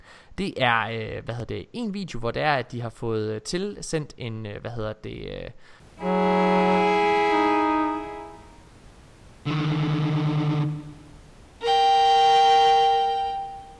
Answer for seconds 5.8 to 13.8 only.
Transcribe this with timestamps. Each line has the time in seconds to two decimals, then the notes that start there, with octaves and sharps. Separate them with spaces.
6.01 F#3 E4 G#4
7.31 D#4
9.47 D3 D#3
11.62 A#4 G5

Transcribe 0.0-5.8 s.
Det er, øh, hvad hedder det, en video, hvor det er, at de har fået øh, tilsendt en, øh, hvad hedder det, øh,